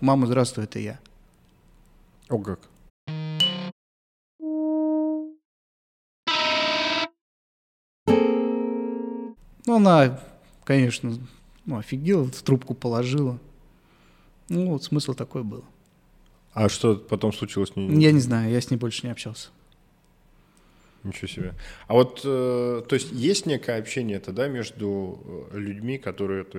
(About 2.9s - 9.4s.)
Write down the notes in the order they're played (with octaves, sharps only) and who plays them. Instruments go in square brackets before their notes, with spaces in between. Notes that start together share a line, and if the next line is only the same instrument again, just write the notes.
[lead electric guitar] D#3
[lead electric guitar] F#3 C5 [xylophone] F#7
[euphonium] D#4
[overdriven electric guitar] D#4 E4
[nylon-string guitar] A#3 C4 G#4 A4